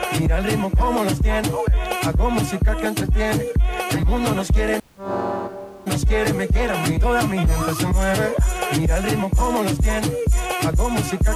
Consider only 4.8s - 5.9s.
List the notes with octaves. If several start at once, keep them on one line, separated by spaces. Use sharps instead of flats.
F#2 A#2 G3